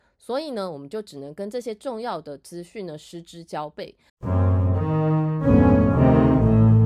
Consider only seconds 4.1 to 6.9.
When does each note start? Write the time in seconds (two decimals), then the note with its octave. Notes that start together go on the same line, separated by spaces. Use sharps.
4.24 A1 F#2 C4
4.75 D#3
5.43 F1 D2 G#2 B3 C#4
5.90 D2 C3 D#3
6.39 A1 A2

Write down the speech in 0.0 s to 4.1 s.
所以呢，我们就只能跟这些重要的资讯呢失之交臂。